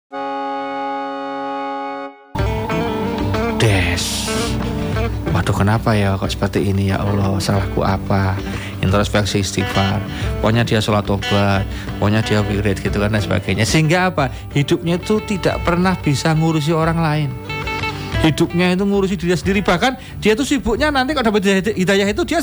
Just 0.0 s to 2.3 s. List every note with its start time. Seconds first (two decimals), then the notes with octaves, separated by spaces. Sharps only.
0.13 C#4 G#4 F#5